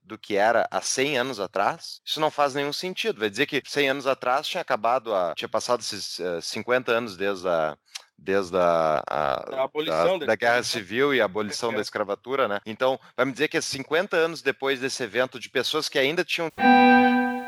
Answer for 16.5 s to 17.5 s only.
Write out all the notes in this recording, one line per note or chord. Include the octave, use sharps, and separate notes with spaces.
B3 G5